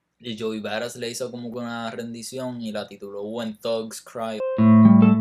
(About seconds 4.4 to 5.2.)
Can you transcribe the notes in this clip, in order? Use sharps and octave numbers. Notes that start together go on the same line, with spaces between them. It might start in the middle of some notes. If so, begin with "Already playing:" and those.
Already playing: C5
A2
G3
A4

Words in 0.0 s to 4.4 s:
Y Joey Badass le hizo como que una rendición y la tituló When Thugs Cry